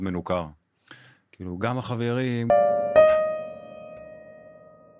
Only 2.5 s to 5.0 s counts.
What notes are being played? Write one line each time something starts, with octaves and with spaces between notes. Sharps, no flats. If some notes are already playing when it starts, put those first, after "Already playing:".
Already playing: D5 F5
D#5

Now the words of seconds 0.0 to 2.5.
מנוכר. כאילו גם החברים